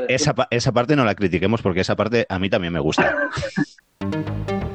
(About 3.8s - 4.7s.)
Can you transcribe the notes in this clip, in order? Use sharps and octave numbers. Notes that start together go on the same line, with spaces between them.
G2
D#3
G#1
G3
D#1